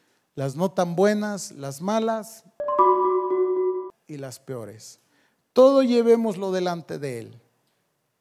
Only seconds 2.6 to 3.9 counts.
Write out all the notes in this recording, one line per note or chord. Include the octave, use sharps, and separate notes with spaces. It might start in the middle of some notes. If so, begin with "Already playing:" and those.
Already playing: D5
C6
F#4 B5 D6
F#4
F#4
F#4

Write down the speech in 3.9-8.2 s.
y las peores. Todo llevémoslo delante de Él.